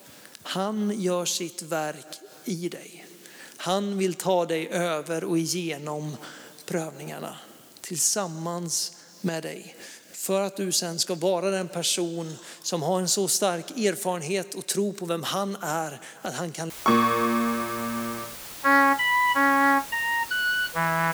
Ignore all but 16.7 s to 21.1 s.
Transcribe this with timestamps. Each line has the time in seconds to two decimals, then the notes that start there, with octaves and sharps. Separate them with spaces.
16.86 A#2 C#6
18.64 C#4
18.99 B5
19.35 C#4
19.92 A#5
20.30 F#6
20.75 E3